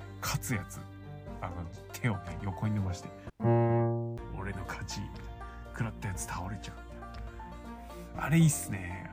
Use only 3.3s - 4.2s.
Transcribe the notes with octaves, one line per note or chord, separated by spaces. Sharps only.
A#2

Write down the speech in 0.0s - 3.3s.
勝つやつ、あの、手をね、横に伸ばして、